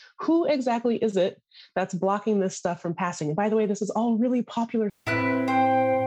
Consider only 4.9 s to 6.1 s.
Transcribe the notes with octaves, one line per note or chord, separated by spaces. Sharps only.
A2 C4 E4 B4 F#6
C5 G5